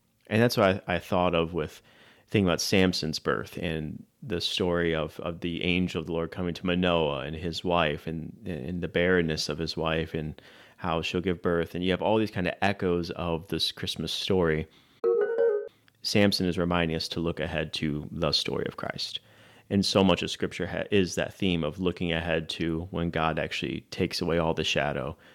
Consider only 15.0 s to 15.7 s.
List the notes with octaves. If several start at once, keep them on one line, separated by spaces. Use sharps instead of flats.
F#4 A#4
G#4
C5
A#4
A#4 C#5
G#4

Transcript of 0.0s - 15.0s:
And that's what I, I thought of with thinking about Samson's birth and the story of, of the angel of the Lord coming to Manoah and his wife and, and the barrenness of his wife and how she'll give birth. And you have all these kind of echoes of this Christmas story.